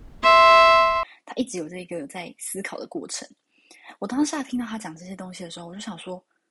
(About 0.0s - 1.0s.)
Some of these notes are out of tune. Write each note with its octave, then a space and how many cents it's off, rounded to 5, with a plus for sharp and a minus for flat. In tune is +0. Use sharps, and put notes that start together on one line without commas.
E5 +0 C6 +0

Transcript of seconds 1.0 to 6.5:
他一直有这个在思考的过程。我当下听到他讲这些东西的时候，我就想说：